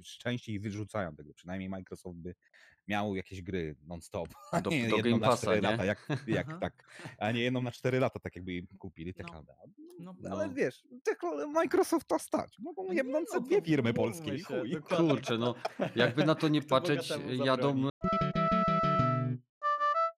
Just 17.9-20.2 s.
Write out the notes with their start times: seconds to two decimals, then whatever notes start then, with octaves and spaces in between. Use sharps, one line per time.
18.04 F#3 E5
18.12 G3
18.21 D3 F#3
18.35 E3 G3 E5
18.51 F#3 A3
18.67 E3 G3
18.83 D3 F#3
18.99 B2 D3
19.63 D5
19.79 D5
19.95 E5